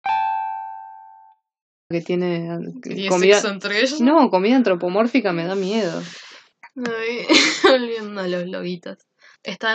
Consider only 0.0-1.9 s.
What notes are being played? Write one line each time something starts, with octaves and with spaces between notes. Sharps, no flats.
G5 A5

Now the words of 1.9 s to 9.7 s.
que tiene ¿Y comida sexo entre ellos? No, comida antropomórfica me da miedo. Ay, Volviendo a los loguitos. Está